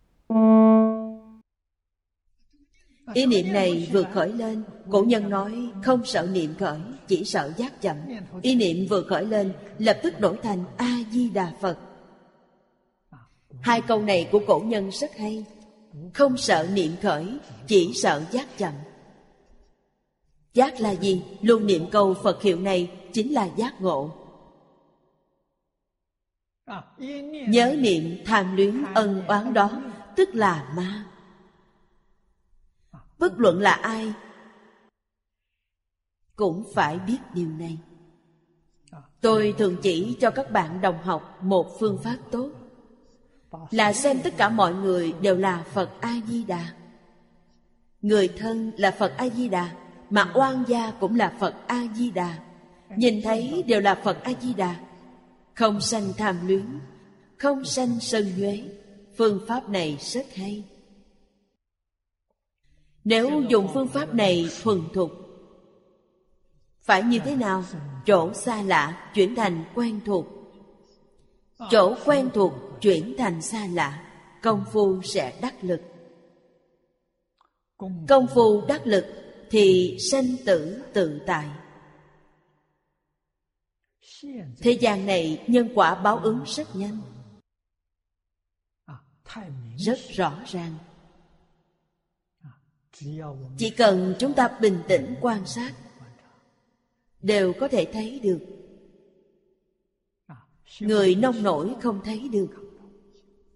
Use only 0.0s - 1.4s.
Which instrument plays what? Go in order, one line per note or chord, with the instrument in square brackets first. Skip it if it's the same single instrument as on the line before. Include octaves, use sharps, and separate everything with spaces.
[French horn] A3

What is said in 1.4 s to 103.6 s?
Ý niệm này vừa khởi lên, Cổ nhân nói không sợ niệm khởi, Chỉ sợ giác chậm. Ý niệm vừa khởi lên, Lập tức đổi thành A-di-đà Phật. Hai câu này của cổ nhân rất hay. Không sợ niệm khởi, Chỉ sợ giác chậm. Giác là gì? Luôn niệm câu Phật hiệu này Chính là giác ngộ. Nhớ niệm tham luyến ân oán đó, Tức là ma. Bất luận là ai, cũng phải biết điều này. Tôi thường chỉ cho các bạn đồng học một phương pháp tốt, là xem tất cả mọi người đều là phật a di đà người thân là phật a di đà mà oan gia cũng là phật a di đà nhìn thấy đều là phật a di đà không sanh tham luyến, không sanh sân nhuế. Phương pháp này rất hay. Nếu dùng phương pháp này thuần thục, Phải như thế nào? Chỗ xa lạ chuyển thành quen thuộc. Chỗ quen thuộc chuyển thành xa lạ, Công phu sẽ đắc lực. Công phu đắc lực thì sanh tử tự tại. Thế gian này nhân quả báo ứng rất nhanh. Rất rõ ràng. Chỉ cần chúng ta bình tĩnh quan sát, đều có thể thấy được. Người nông nổi không thấy được.